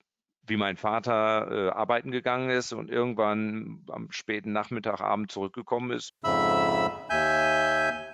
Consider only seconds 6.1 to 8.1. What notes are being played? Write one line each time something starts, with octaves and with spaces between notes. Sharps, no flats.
F2 G#2 C#3 E5 B5 E6
D#2 E5 G#5 G6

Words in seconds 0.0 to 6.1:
wie mein Vater äh, arbeiten gegangen ist und irgendwann am späten Nachmittag, Abend zurückgekommen ist